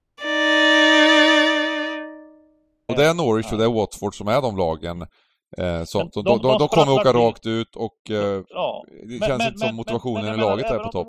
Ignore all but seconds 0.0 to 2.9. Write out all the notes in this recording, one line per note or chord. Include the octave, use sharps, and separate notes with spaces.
D#4 D5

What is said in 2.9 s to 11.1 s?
Och det är Norwich ja. och det är Watford som är de lagen Eh, så, de, de, de, de, kommer åka rakt ut och eh, ja. det men, känns men, inte som motivationen men, i laget är på topp.